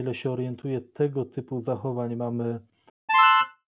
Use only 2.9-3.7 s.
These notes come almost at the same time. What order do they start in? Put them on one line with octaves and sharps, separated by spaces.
A5 C6 E6 F#6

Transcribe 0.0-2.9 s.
ile się orientuję, tego typu zachowań mamy